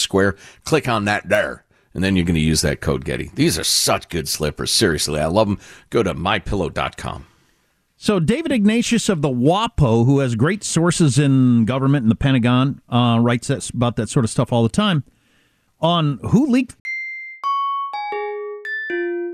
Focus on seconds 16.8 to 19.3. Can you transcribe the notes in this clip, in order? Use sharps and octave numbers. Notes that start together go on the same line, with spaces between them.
C7
C#6
G#5
G#4
A6
F4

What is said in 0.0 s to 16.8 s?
square. Click on that there. And then you're going to use that code Getty. These are such good slippers. Seriously, I love them. Go to mypillow.com. So David Ignatius of the WAPO, who has great sources in government and the Pentagon, uh, writes that, about that sort of stuff all the time. On who leaked